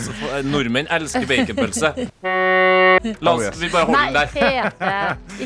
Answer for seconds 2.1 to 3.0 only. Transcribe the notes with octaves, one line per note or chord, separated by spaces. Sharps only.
F#3